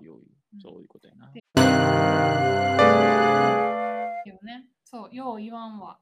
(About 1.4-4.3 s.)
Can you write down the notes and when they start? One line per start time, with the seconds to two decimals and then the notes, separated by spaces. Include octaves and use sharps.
1.57 G2 C3 D#3 F5 F#6
2.79 A3 G#4 B4 D5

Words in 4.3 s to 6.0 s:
いうね。そう、よう言わんわ。